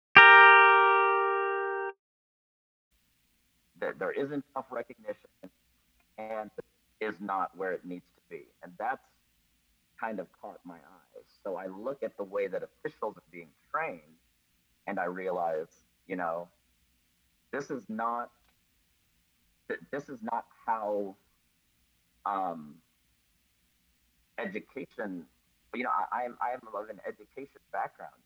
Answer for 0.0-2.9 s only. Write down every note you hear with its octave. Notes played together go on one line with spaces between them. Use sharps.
G4 A#4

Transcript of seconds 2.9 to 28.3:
that there isn't enough recognition and is not where it needs to be. And that's kind of caught my eyes. So I look at the way that officials are being trained and I realize, you know, this is not this is not how um, education. You know, I, am I am of an education background.